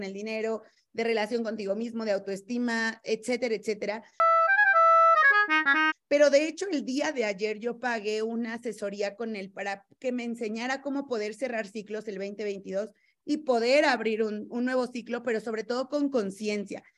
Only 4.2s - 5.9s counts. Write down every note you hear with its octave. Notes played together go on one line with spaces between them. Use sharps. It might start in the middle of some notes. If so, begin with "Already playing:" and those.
Already playing: E5
G5
G#5
G5
E5
D#5
C#5
G#4
D#4
C#4
D#4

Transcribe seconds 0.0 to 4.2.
el dinero, de relación contigo mismo, de autoestima, etcétera, etcétera.